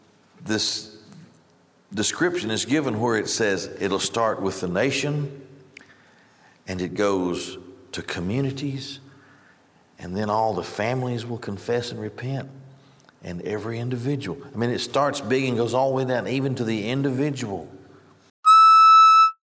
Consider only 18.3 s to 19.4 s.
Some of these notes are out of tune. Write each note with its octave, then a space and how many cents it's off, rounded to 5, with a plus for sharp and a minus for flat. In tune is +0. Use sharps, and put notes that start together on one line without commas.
E6 -10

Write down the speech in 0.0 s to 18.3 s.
this description is given where it says it'll start with the nation and it goes to communities, and then all the families will confess and repent, and every individual. I mean, it starts big and goes all the way down, even to the individual,